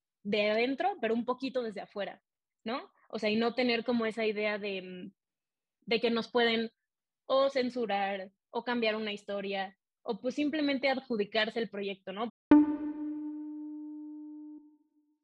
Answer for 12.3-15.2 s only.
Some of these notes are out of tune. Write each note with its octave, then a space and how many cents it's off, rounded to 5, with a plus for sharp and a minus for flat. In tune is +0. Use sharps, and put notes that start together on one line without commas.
D4 +45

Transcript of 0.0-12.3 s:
de adentro, pero un poquito desde afuera, ¿no? O sea, y no tener como esa idea de, mm, de que nos pueden o censurar o cambiar una historia o pues simplemente adjudicarse el proyecto, ¿no?